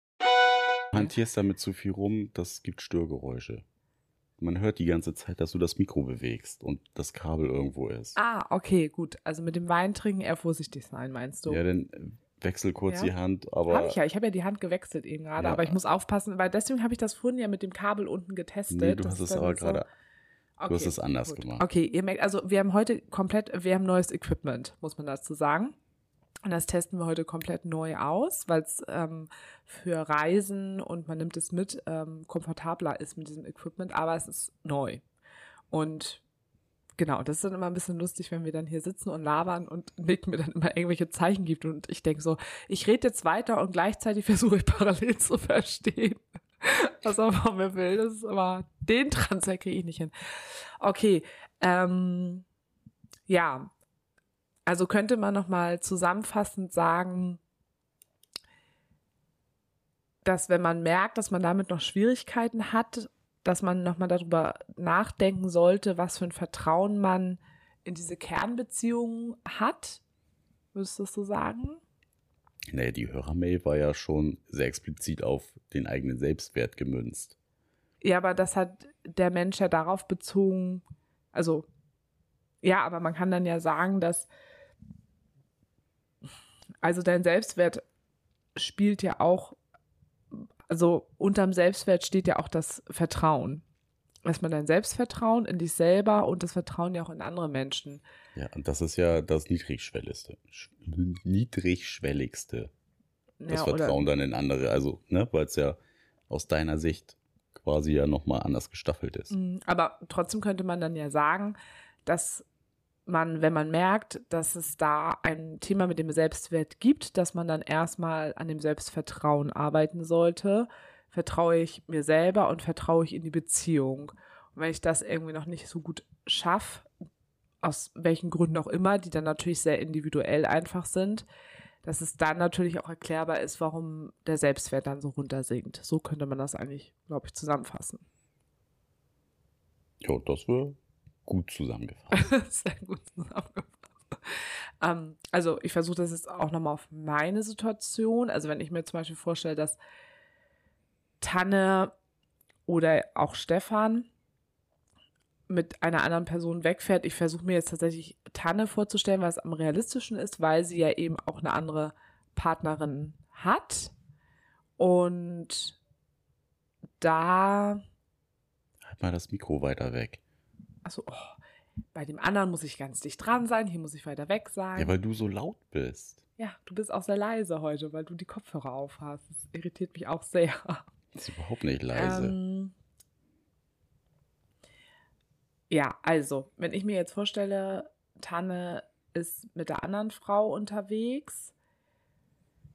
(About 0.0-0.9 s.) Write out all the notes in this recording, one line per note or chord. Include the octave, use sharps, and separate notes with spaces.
B4 F#5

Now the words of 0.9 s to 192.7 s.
mir? hantierst damit zu viel rum, das gibt Störgeräusche. Man hört die ganze Zeit, dass du das Mikro bewegst und das Kabel irgendwo ist. Ah, okay, gut. Also mit dem Wein trinken eher vorsichtig sein, meinst du? Ja, dann wechsel kurz Ja. die Hand, aber Habe ich ja, ich habe ja die Hand gewechselt eben gerade, Ja. aber ich muss aufpassen, weil deswegen habe ich das vorhin ja mit dem Kabel unten getestet. nee, du hast es aber so- gerade, Okay, hast es anders gut. gemacht. Okay, ihr merkt, also wir haben heute komplett, wir haben neues Equipment, muss man dazu sagen. Und das testen wir heute komplett neu aus, weil es ähm, für Reisen und man nimmt es mit, ähm, komfortabler ist mit diesem Equipment, aber es ist neu. Und genau, das ist dann immer ein bisschen lustig, wenn wir dann hier sitzen und labern und Nick mir dann immer irgendwelche Zeichen gibt und ich denke so, ich rede jetzt weiter und gleichzeitig versuche ich parallel zu verstehen, was er von mir will. Das ist aber, den Transfer kriege ich nicht hin. Okay, ähm, ja, also könnte man noch mal zusammenfassend sagen, dass wenn man merkt, dass man damit noch Schwierigkeiten hat, dass man noch mal darüber nachdenken sollte, was für ein Vertrauen man in diese Kernbeziehungen hat. Würdest du das so sagen? Nee, die Hörermail war ja schon sehr explizit auf den eigenen Selbstwert gemünzt. Ja, aber das hat der Mensch ja darauf bezogen, also ja, aber man kann dann ja sagen, dass also dein Selbstwert spielt ja auch, also unterm Selbstwert steht ja auch das Vertrauen. Erstmal dein Selbstvertrauen in dich selber und das Vertrauen ja auch in andere Menschen. Ja, und das ist ja das niedrigschwelligste. Sch- Niedrigschwelligste. Das ja, Vertrauen dann in andere. Also, ne, weil es ja aus deiner Sicht quasi ja nochmal anders gestaffelt ist. Mhm, Aber trotzdem könnte man dann ja sagen, dass man, wenn man merkt, dass es da ein Thema mit dem Selbstwert gibt, dass man dann erstmal an dem Selbstvertrauen arbeiten sollte. Vertraue ich mir selber und vertraue ich in die Beziehung. Und wenn ich das irgendwie noch nicht so gut schaffe, aus welchen Gründen auch immer, die dann natürlich sehr individuell einfach sind, dass es dann natürlich auch erklärbar ist, warum der Selbstwert dann so runtersinkt. So könnte man das eigentlich, glaube ich, zusammenfassen. Ja, das wäre gut zusammengefasst. Sehr gut zusammengefasst. Ähm, also ich versuche das jetzt auch nochmal auf meine Situation. Also wenn ich mir zum Beispiel vorstelle, dass Tanne oder auch Stefan mit einer anderen Person wegfährt. Ich versuche mir jetzt tatsächlich Tanne vorzustellen, es am realistischen ist, weil sie ja eben auch eine andere Partnerin hat. Und da. Halt mal das Mikro weiter weg. Also, oh, bei dem anderen muss ich ganz dicht dran sein, hier muss ich weiter weg sein. Ja, weil du so laut bist. Ja, du bist auch sehr leise heute, weil du die Kopfhörer auf hast. Das irritiert mich auch sehr. Das ist überhaupt nicht leise. Ähm, ja, also, wenn ich mir jetzt vorstelle, Tanne ist mit der anderen Frau unterwegs.